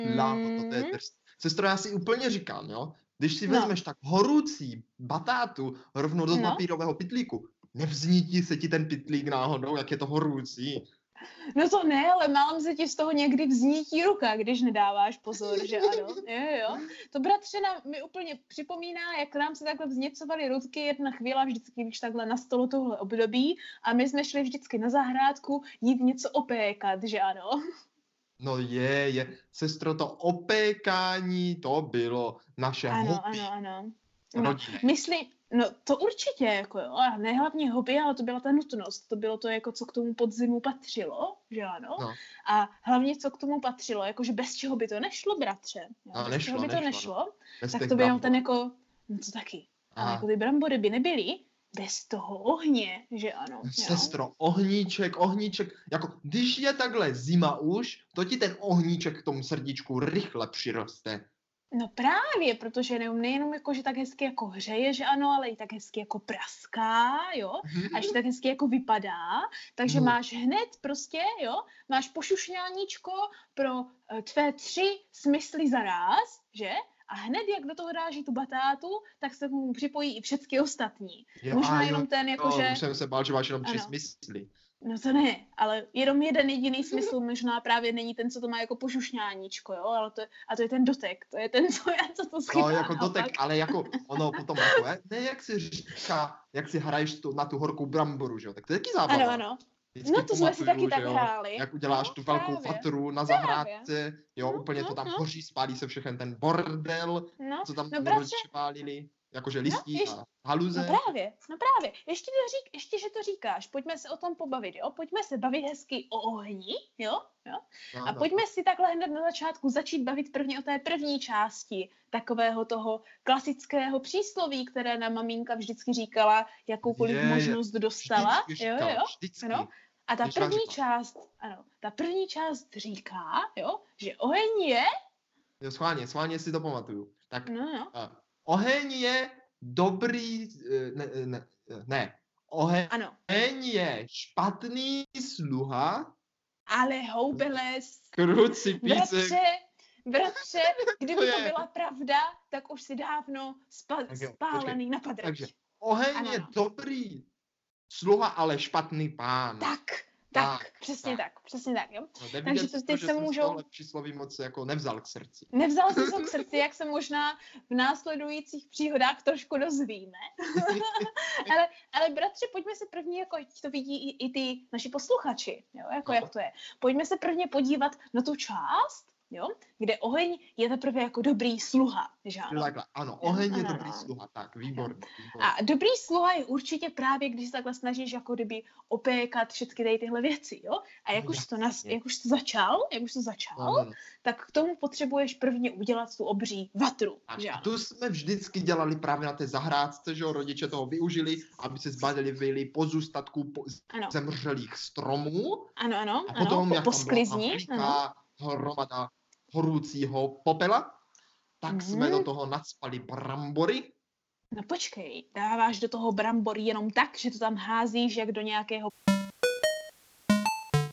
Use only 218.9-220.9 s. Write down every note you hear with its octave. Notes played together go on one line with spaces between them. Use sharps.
G3
B4
D#5
G#3
A5
D3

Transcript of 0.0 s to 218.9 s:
bláho, mm. to je drst. Sestro, já si úplně říkám, jo, když si no. vezmeš tak horoucí batátu rovnou do no. papírového pitlíku, nevznítí se ti ten pitlík náhodou, jak je to horoucí. No to ne, ale málem se ti z toho někdy vznítí ruka, když nedáváš pozor, že ano. Jo, jo. To bratře nám, mi úplně připomíná, jak nám se takhle vzněcovaly ruky jedna chvíle vždycky, když takhle nastalo tohle období a my jsme šli vždycky na zahrádku jít něco opékat, že ano. No je, je. Sestro, to opékání, to bylo naše ano, hobby. Ano, ano, No, myslím, no to určitě, jako jo, a ne hlavně hobby, ale to byla ta nutnost, to bylo to, jako co k tomu podzimu patřilo, že ano, no. a hlavně co k tomu patřilo, jakože bez čeho by to nešlo, bratře, jo? No, bez nešlo, čeho by to nešlo, nešlo, no. tak to by jenom ten jako, no to taky, ale jako ty brambory by nebyly, bez toho ohně, že ano. Sestro, ohníček, ohníček, jako když je takhle zima už, to ti ten ohníček k tomu srdíčku rychle přiroste. No právě, protože ne, nejenom jako, že tak hezky jako hřeje, že ano, ale i tak hezky jako praská, jo, a že tak hezky jako vypadá, takže no. máš hned prostě, jo, máš pošušňáníčko pro uh, tvé tři smysly za ráz, že? A hned, jak do toho dáš tu batátu, tak se mu připojí i všechny ostatní. Jo, Možná jenom jo, ten, jako, jo, že... Jsem se bál, že máš jenom tři smysly. No to ne, ale jenom jeden jediný smysl možná právě není ten, co to má jako požušňáníčko, jo, ale to, a to je ten dotek, to je ten, co, já, co to schytá. No jako dotek, ale jako ono potom jako, ne jak si říká, jak si hraješ tu, na tu horkou bramboru, že jo, tak to je taky zábava. Ano, ano. Vždycky no to jsme si taky tak hráli. Jak uděláš no, tu velkou právě. fatru na zahrádce, jo, no, úplně no, to tam no. hoří, spálí se všechen ten bordel, no, co tam no, spálili jakože listí no, ještě, a haluze. No právě, no právě. Ještě, to řík, ještě, že to říkáš, pojďme se o tom pobavit, jo? Pojďme se bavit hezky o ohni, jo? jo? No, a no. pojďme si takhle hned na začátku začít bavit první o té první části takového toho klasického přísloví, které nám maminka vždycky říkala, jakoukoliv je, možnost dostala. Vždycky jo, jo, vždycky. Ano. A ta první část, ano, ta první část říká, jo, že oheň je... Jo, schválně, schválně si to pamatuju. Tak no, no. Uh, Oheň je dobrý, eh, ne, ne, ne. Oheň ano. je špatný sluha. Ale houbeles. Krucipíce. Bratře, bratře, kdyby to, to byla pravda, tak už si dávno spa- tak jo, spálený počkej. na padrč. Takže oheň ano, je ano. dobrý sluha, ale špatný pán. Tak, tak, tak přesně tak. tak, přesně tak, jo. No, Takže to, ty se můžou... přísloví moc jako nevzal k srdci. Nevzal si to k srdci, jak se možná v následujících příhodách trošku dozvíme. ale, ale bratře, pojďme se první, jako to vidí i, i ty naši posluchači, jo, jako no. jak to je. Pojďme se prvně podívat na tu část, jo? kde oheň je teprve jako dobrý sluha, že ano? Takhle, ano, oheň ano, je ano, dobrý ano. sluha, tak, výborný, výborný. A dobrý sluha je určitě právě, když se takhle snažíš jako kdyby opékat všechny tady tyhle věci, jo? A jak, už, to nas, jak už to začal, jak už to začal, ano. tak k tomu potřebuješ prvně udělat tu obří vatru, a že ano? tu jsme vždycky dělali právě na té zahrádce, že jo, rodiče toho využili, aby se zbavili pozůstatků po, zemřelých stromů. Ano, ano, a potom, ano, jak po, po sklizni, ano hromada horúcího popela, tak mm. jsme do toho nadspali brambory. No počkej, dáváš do toho brambory jenom tak, že to tam házíš jak do nějakého